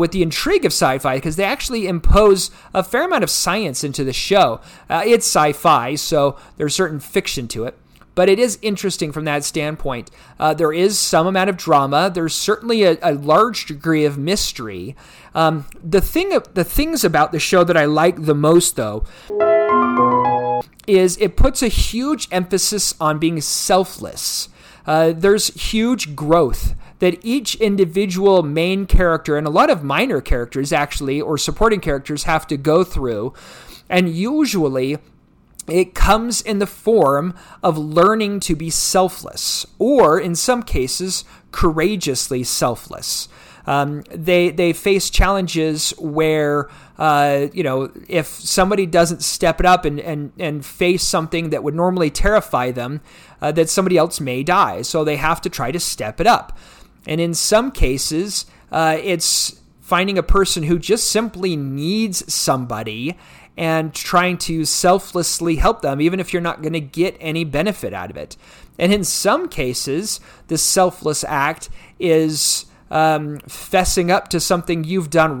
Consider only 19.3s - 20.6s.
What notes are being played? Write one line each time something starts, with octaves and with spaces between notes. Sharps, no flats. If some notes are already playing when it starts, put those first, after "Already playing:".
Already playing: G#3
F4 E5
B3 C6
D6
B2 C6
B5
B2 G#5